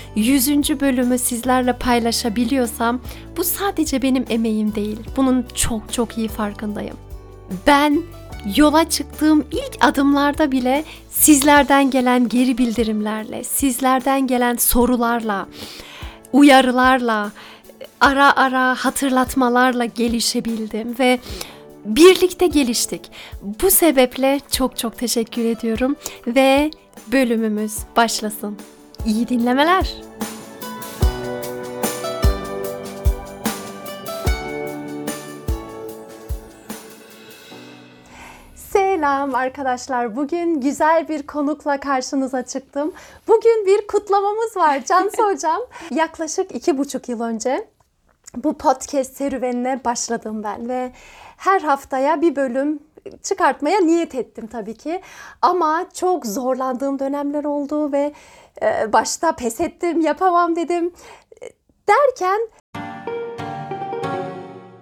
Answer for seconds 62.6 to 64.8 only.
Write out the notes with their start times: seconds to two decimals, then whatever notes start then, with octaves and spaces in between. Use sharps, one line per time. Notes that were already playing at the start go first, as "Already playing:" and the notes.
62.75 G3 A#3 D4
63.07 A#4
63.38 D3 G3 A#3
63.71 G4
63.81 G4
63.93 A#4
64.02 A#2 F#3 C#4 G4
64.14 F#4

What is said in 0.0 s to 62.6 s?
100. bölümü sizlerle paylaşabiliyorsam bu sadece benim emeğim değil. Bunun çok çok iyi farkındayım. Ben yola çıktığım ilk adımlarda bile sizlerden gelen geri bildirimlerle, sizlerden gelen sorularla, uyarılarla, ara ara hatırlatmalarla gelişebildim ve birlikte geliştik. Bu sebeple çok çok teşekkür ediyorum ve bölümümüz başlasın. İyi dinlemeler. Selam arkadaşlar. Bugün güzel bir konukla karşınıza çıktım. Bugün bir kutlamamız var Cansu Hocam. Yaklaşık iki buçuk yıl önce bu podcast serüvenine başladım ben ve her haftaya bir bölüm çıkartmaya niyet ettim tabii ki. Ama çok zorlandığım dönemler oldu ve e, başta pes ettim, yapamam dedim. Derken